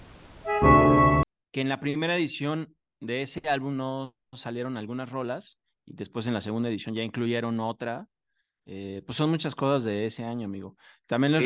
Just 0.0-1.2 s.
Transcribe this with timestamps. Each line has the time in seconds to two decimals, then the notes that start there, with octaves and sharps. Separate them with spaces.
0.46 G#4 E5
0.62 D2 C3 D4 E5 C#6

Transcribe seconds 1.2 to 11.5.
que en la primera edición de ese álbum no salieron algunas rolas, y después en la segunda edición ya incluyeron otra. Eh, pues son muchas cosas de ese año, amigo. También les Sí.